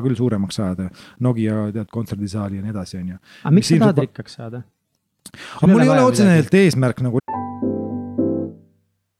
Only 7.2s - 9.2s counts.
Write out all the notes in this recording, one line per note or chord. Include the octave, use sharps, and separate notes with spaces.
A5
G1 G5 B5
G2 E3 A3 C4
G1
G2 E3 A3 C4